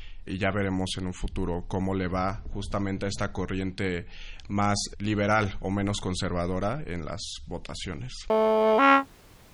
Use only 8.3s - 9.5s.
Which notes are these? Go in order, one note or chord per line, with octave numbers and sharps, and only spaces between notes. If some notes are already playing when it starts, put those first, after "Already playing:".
Already playing: A3
C#4